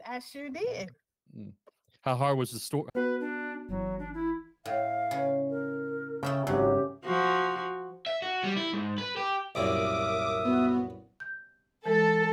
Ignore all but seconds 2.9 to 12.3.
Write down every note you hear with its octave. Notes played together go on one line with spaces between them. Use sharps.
B3 F#4 B4
D4
G1 E3 F#3
D4
E4
A2 F5
C#3
A#4
C#3 A3 E5 G5
G#1 C#3 F#3 G4
F3 F#4
E5
F#4
G3
E4
G#2
B4
G4
C2 F#2 A#2 A#4 E5 D6 D#6
B3 F#4
G6
E3 G#3 A4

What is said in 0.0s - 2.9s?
I sure did. Mm. How hard was the store?